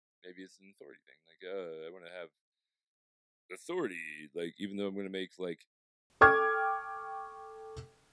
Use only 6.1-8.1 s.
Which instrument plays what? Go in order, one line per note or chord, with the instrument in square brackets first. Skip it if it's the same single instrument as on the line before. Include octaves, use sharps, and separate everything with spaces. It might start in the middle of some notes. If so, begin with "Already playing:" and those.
[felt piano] A4 G5 C#6 D6 F6 G#6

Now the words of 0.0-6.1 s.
Maybe it's an authority thing. Like, uh, I want to have authority. Like, even though I'm going to make like